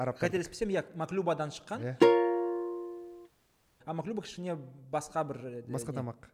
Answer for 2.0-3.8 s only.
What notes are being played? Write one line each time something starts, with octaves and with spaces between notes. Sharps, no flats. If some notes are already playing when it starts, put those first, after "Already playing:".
F4 A#4 C#5